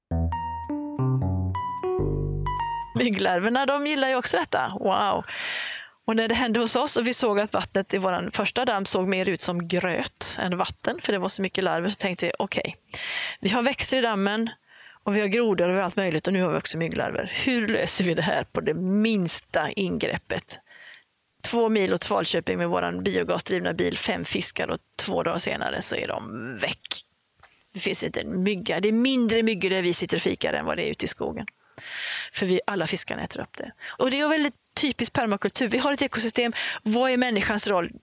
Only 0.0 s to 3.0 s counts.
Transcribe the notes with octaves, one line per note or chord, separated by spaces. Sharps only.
E2
A#5
D4
C3
F#2
B5
F#4
G1
B5
A#5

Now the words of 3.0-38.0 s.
Mygglarverna de gillar ju också detta. Wow! Och när det hände hos oss och vi såg att vattnet i vår första damm såg mer ut som gröt än vatten, för det var så mycket larver, så tänkte vi okej, okay, vi har växter i dammen och vi har grodor och allt möjligt och nu har vi också mygglarver. Hur löser vi det här på det minsta ingreppet? Två mil åt Falköping med vår biogasdrivna bil, fem fiskar och två dagar senare så är de väck. Det finns inte en mygga. Det är mindre myggor där vi sitter och fikar än vad det är ute i skogen. För vi, alla fiskarna äter upp det. Och det är väldigt typisk permakultur. Vi har ett ekosystem. Vad är människans roll?